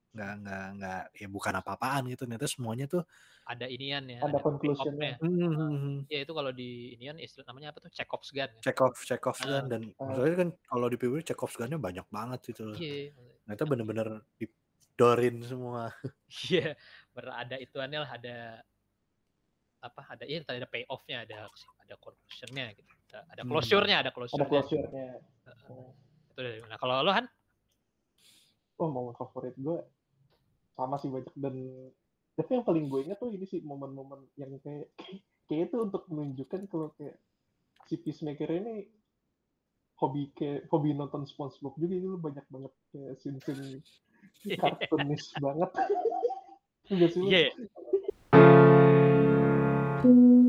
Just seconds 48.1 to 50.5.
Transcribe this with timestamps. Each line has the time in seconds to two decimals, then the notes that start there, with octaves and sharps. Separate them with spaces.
48.33 C#3 F3 A3
49.12 C#2
50.04 B3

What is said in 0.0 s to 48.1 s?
nggak nggak nggak ya bukan apa-apaan gitu. Ternyata semuanya tuh ada inian ya Ada conclusion-nya. payoff-nya. hmm, ya itu kalau di inian istilah namanya apa tuh Chekhov's gun kan? check off check off Ah. gun dan Ah. maksudnya kan kalau di PBB check off gunnya banyak banget gitu. iya Ternyata bener-bener didorin semua. Iya, berada ituannya lah ada apa ada iya tadi ada payoff-nya ada ada conclusion-nya gitu. Ada, ada Hmm. closure-nya, ada ada closure-nya. closure-nya Itu dari nah kalau lo Han oh momen favorit gue sama sih banyak dan tapi yang paling gue ingat tuh ini sih momen-momen yang kayak kayak itu untuk menunjukkan kalau kayak si Peacemaker ini hobi kayak hobi nonton SpongeBob juga itu banyak banget kayak scene-scene kartunis banget Enggak sih? Iya.